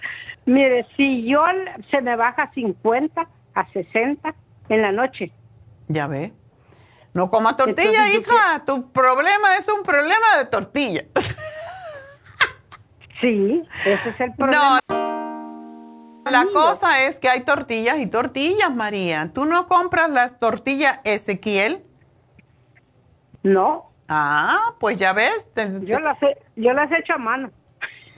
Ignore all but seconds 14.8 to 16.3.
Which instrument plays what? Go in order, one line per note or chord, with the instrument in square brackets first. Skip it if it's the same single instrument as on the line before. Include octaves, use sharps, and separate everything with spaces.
[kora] A#3 D#4 G4